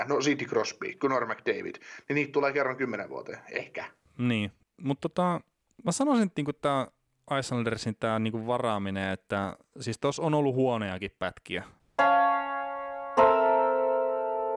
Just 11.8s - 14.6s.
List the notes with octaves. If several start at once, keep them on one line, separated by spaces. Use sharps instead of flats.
C#4 C#5 F5 A5
C4 A4 A#4 E5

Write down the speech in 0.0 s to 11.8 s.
No Sidney Crosby, Conor McDavid, niin niitä tulee kerran kymmenen vuoteen, ehkä. Niin, mutta tota, mä sanoisin, että niin tämä Icelandersin tämä niin varaaminen, että siis tuossa on ollut huonejakin pätkiä,